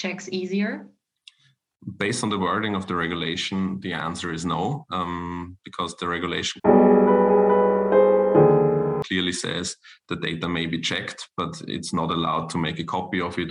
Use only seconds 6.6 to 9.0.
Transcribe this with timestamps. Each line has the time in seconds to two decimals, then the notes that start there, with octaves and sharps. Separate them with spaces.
6.64 B1 B2 G3 G#4
6.86 G#4
7.07 B4
7.28 G#4
7.49 B4
7.92 G#4 C5
8.34 D#2 D3 F3 G#4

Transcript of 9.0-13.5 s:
clearly says the data may be checked, but it's not allowed to make a copy of it